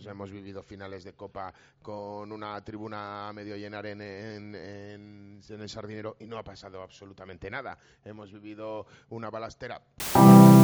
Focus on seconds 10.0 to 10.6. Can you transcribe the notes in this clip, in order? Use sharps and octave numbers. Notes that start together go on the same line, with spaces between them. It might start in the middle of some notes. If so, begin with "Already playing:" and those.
C3 E3 G3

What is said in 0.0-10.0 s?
Hemos vivido finales de Copa con una tribuna a medio llenar en, en- en- en el Sardinero y no ha pasado absolutamente nada. Hemos vivido una balastera